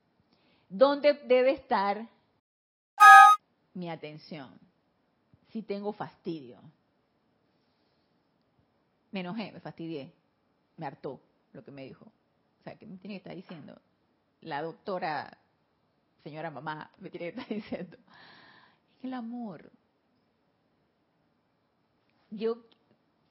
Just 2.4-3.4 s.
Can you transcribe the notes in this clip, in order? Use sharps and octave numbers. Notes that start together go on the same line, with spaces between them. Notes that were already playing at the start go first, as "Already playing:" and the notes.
G5 G#5 D#6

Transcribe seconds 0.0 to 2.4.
¿Dónde debe estar